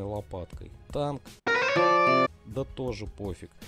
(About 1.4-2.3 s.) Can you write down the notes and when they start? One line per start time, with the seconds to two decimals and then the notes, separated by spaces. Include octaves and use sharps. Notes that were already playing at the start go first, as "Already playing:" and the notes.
1.48 A#4
1.54 B4
1.62 C5
1.68 C#5
1.76 F3 D5
2.07 C3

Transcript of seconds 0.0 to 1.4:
лопаткой. Танк,